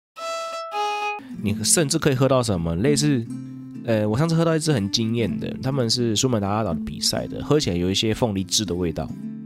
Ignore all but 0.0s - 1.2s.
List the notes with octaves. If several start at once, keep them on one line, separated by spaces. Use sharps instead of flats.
E5
G#4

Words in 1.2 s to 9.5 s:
你甚至可以喝到什么类似，呃，我上次喝到一支很惊艳的，他们是苏门答腊岛的比赛的，喝起来有一些凤梨汁的味道。